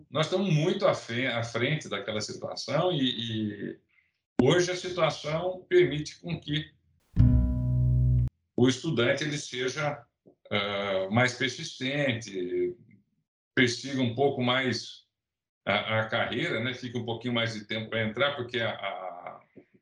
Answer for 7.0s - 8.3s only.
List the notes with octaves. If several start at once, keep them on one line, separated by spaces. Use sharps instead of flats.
B1 B2